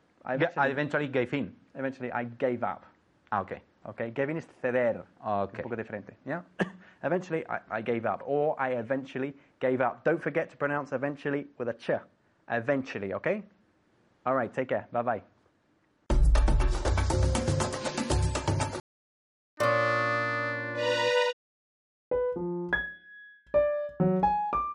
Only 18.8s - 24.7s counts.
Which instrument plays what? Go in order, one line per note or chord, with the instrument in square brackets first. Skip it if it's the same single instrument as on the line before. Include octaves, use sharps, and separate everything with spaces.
[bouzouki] A#2 C#4 [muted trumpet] D4 [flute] D#6
[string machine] B4 A#5 [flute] D5
[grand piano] B4
F3
G#6
D5
F#3
G#5
D6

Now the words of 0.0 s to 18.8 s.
I Yeah, eventually, I eventually gave in. eventually I gave up. Ah, okay. Okay, gave in is ceder. Okay. Un poco diferente. Yeah. eventually, I, I gave up, or I eventually gave up. Don't forget to pronounce eventually with a ch. Eventually, okay? All right. Take care. Bye bye.